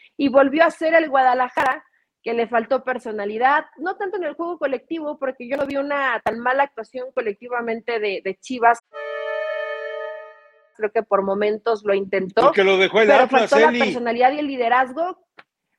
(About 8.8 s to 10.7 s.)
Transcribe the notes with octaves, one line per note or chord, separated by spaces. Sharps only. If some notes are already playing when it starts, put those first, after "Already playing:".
A4 D5 D#5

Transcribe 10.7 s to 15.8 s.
creo que por momentos lo intentó. Porque lo dejó el pero faltó la personalidad y el liderazgo